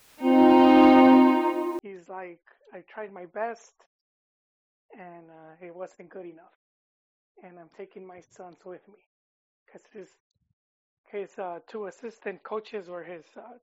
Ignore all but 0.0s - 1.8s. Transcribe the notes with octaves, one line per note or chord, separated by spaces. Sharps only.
C4 D#4 F4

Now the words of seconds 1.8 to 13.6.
he's like, I tried my best, and uh, it wasn't good enough. And I'm taking my sons with me, because his his uh, two assistant coaches were his uh,